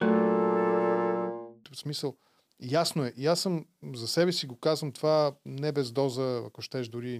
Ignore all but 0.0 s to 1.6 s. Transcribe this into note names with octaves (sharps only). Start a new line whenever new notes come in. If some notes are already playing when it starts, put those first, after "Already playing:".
A#2 F#3 A3 D4 A4